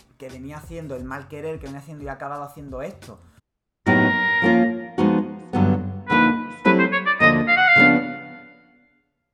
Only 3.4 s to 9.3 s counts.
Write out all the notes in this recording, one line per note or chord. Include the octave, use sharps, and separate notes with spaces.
A2 F#3 B3 D#4 G4 A#4
F3 A#3 C#4 F4
F3 G#3 B3 D#4 F#4
G2 D3 F#3 B3
D2 D3 F3 A#3 D#4 B4
F#3 A3 C4 E4 G4 B4
C5
C#5
D5
D2 D3 F3 A#3 D#5
F5
F#5
F5
C#3 F3 G#3 B3 D4